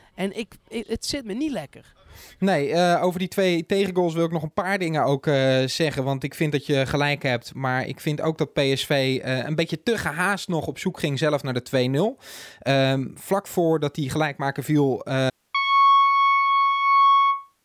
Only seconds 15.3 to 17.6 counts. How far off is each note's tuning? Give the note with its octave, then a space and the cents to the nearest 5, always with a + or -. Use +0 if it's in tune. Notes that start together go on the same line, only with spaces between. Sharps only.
C#6 -5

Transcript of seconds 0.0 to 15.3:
En ik het zit me niet lekker. Nee, uh, over die twee tegengoals wil ik nog een paar dingen ook uh, zeggen. Want ik vind dat je gelijk hebt. Maar ik vind ook dat PSV uh, een beetje te gehaast nog op zoek ging zelf naar de 2-0. Um, vlak voordat die gelijkmaker viel,